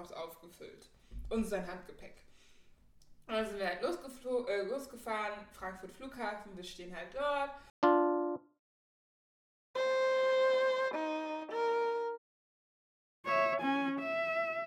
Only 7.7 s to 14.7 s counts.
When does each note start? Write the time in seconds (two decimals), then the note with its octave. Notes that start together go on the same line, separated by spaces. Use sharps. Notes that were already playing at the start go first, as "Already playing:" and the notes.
7.83 D4 F4
9.75 C5
10.95 D#4
11.52 A#4
13.26 C#5 E5
13.61 C#4 G#5
13.99 E5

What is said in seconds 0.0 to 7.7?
noch aufgefüllt. Und sein Handgepäck. Und dann sind wir halt äh, losgefahren, Frankfurt Flughafen, wir stehen halt dort,